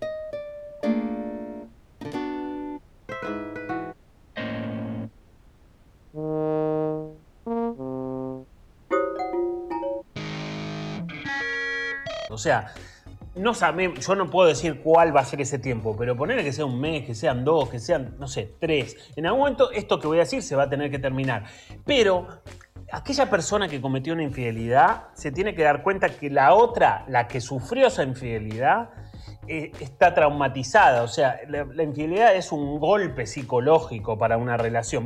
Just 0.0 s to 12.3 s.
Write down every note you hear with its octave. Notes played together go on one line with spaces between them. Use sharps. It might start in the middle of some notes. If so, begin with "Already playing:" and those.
D#5
D5
A3 A#3 D4 F4 G#4 D5
D3 D#4
B3 D4 F#4
C5 E5
G#2 E4 B4
B4
E3 F#4
A2 A#3 C#4 C5 D#5
D#3
A#3
C3
E4 F#4 G4 C5 C#5 D#6
D5 F#5
F4
E4 G#5 A#5
C#5
D#3 G#3
C#4 D4 G#5
A#4
D#5 E5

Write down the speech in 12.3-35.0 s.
O sea, no sabe, yo no puedo decir cuál va a ser ese tiempo, pero ponerle que sea un mes, que sean dos, que sean, no sé, tres. En algún momento esto que voy a decir se va a tener que terminar. Pero aquella persona que cometió una infidelidad se tiene que dar cuenta que la otra, la que sufrió esa infidelidad, eh, está traumatizada. O sea, la, infidelidad es un golpe psicológico para una relación.